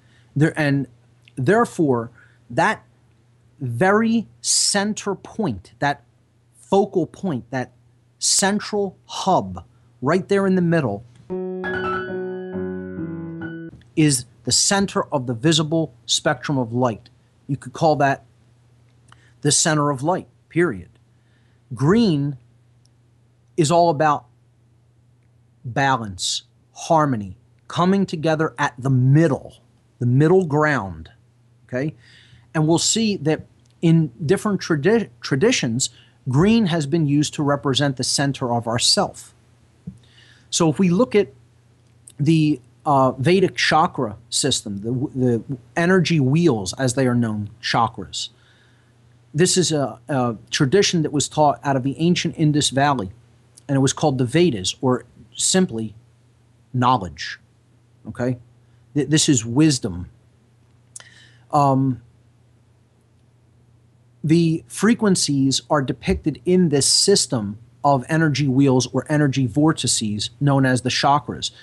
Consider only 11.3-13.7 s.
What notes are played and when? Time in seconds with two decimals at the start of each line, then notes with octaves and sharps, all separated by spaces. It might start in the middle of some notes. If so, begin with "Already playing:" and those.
Already playing: F#3
11.64 B2 G#6
11.73 F#6
11.84 E6
11.93 F#6
12.08 F#3
12.53 F#2
12.97 E3
13.41 E3 F#6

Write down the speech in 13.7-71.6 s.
is the center of the visible spectrum of light. You could call that the center of light, period. Green is all about balance, harmony, coming together at the middle, the middle ground. Okay? And we'll see that in different tradi- traditions, green has been used to represent the center of ourself. So if we look at the uh, Vedic chakra system, the, the energy wheels, as they are known, chakras. This is a, a, tradition that was taught out of the ancient Indus Valley, and it was called the Vedas, or simply knowledge. Okay? Th- this is wisdom. Um, the frequencies are depicted in this system of energy wheels or energy vortices known as the chakras.